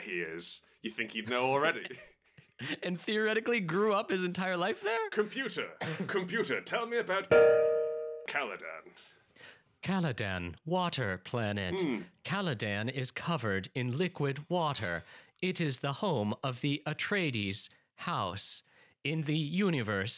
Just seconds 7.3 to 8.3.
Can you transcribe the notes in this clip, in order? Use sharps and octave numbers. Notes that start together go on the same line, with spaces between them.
A#4 D5 D#5